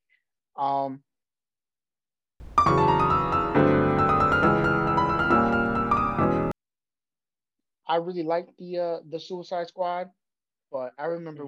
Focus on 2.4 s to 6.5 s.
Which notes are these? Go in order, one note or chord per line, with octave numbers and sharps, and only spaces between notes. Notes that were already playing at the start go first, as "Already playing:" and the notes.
D6
E2 C#3 F#3 C#6
A5
A#5
D#6
E6
E6
G2 D3 F#3 A3 C4
E6
D#6
E6
F6
C#2 C#3 E3 G#3 E6
F6
E6
B5
E6
F6
A#2 G3 A#3 C#4 E6
F6
E6
D6
D#6
E2 B2 G#3 C#4 E6